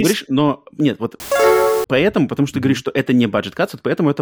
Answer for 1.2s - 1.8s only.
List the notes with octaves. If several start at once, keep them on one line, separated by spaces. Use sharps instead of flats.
F#4 A4 C#5 F5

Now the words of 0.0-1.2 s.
говоришь, но нет, вот